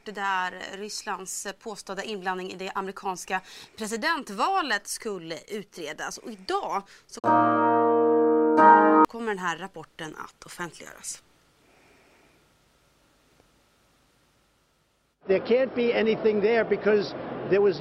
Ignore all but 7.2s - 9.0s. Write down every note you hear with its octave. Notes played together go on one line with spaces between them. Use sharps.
A#2 A#3 D#4
D#3 G#3 D#4 A#4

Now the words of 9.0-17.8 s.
kommer den här rapporten att offentliggöras. There can't be anything there because there was